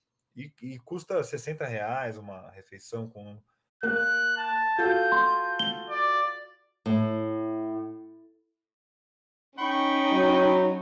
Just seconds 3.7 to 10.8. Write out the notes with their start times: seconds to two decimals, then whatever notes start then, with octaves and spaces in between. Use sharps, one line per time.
3.83 A#3 F#6
4.37 A5
4.78 F4 F#4 A4 G6
5.12 C6
5.59 G7
5.89 D5
6.86 A2
9.59 C#4 D#4 G5 B5 C#6
10.12 F#3